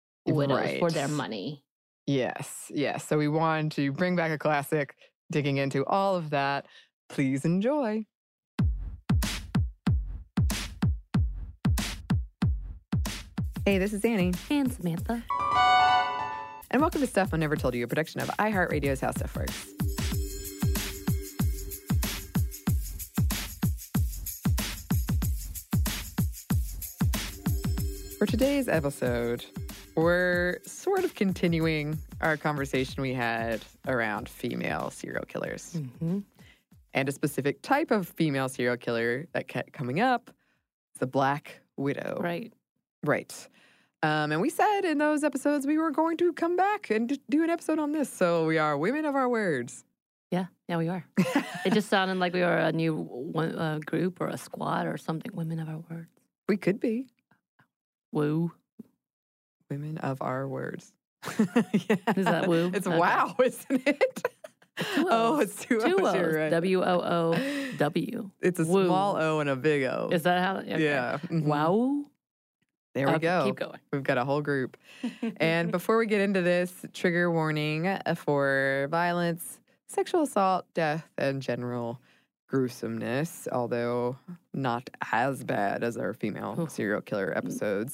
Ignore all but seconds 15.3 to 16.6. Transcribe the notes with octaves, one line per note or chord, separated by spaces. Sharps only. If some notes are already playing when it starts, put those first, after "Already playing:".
Already playing: B5 C#6
D6
B5
F#5 C#6
A5
B5
A5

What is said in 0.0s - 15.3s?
widows for their money. yes, yes. So we wanted to bring back a classic, digging into all of that. Please enjoy. Hey, this is Annie. And Samantha.